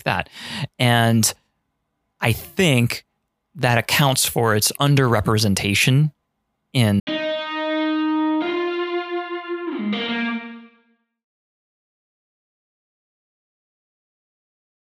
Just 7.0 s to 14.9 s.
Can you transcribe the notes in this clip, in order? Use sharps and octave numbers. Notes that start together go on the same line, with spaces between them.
D#4
F4
G#3
A#3
A#3